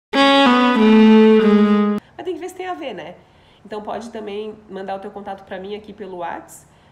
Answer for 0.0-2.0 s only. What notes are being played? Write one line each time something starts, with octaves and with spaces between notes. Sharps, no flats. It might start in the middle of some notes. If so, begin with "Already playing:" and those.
C#4
B3
A3
G#3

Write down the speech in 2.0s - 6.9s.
mas tem que ver se tem a ver, né? Então pode também mandar o teu contato para mim aqui pelo WhatsApp,